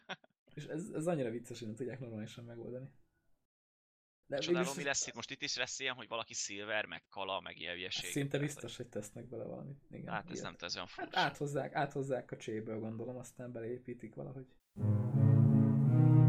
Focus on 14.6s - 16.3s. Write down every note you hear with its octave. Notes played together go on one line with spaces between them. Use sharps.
G#2 B2
A2 C#3
A2 C#3
B2 D#3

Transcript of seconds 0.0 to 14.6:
És ez, ez annyira vicces, hogy nem tudják normálisan megoldani. De Csodálom, mi lesz itt most itt is lesz ilyen, hogy valaki szilver, meg kala, meg ilyen hülyeség. Szinte biztos, hogy tesznek bele valamit. Igen, Hát ez ilyet. nem ez olyan Hát furcsa. áthozzák, áthozzák a cséből, gondolom, aztán beleépítik valahogy.